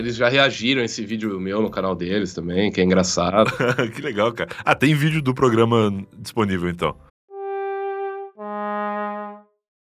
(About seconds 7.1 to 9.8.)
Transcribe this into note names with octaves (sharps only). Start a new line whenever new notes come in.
G4
G#3